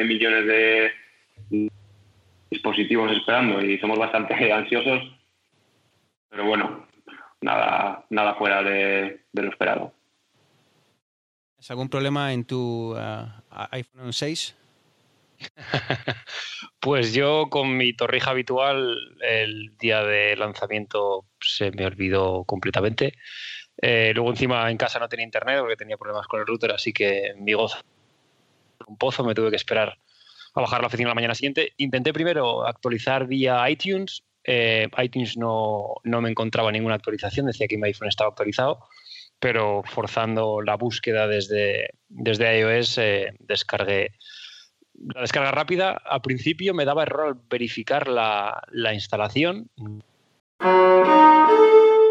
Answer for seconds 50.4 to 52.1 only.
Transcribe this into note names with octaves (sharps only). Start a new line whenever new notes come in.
F#3
D#4
A4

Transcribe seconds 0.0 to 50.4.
de millones de dispositivos esperando y somos bastante ansiosos. Pero bueno, nada, nada fuera de, de lo esperado. ¿Has algún problema en tu ah, iPhone 6? Pues yo con mi torrija habitual el día de lanzamiento se me olvidó completamente. Eh, luego encima en casa no tenía internet porque tenía problemas con el router, así que mi gozo un pozo, me tuve que esperar a bajar a la oficina la mañana siguiente. Intenté primero actualizar vía iTunes. eh, iTunes no, no me encontraba ninguna actualización, decía que mi iPhone estaba actualizado, pero forzando la búsqueda desde, desde iOS eh, descargué la descarga rápida. Al principio me daba error al verificar la, la instalación.